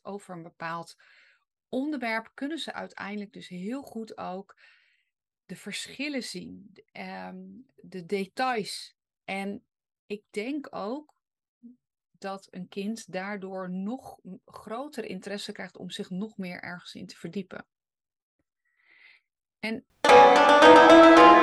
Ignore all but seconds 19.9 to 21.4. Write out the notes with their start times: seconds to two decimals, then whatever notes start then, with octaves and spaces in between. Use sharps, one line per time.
20.04 D4
20.09 D3 G3 B3 C#4
20.36 D4
20.49 D4
20.62 E3 G3 B3 D#4
20.76 E4
20.90 E4
21.03 E4
21.17 B2 G#3 B3 F4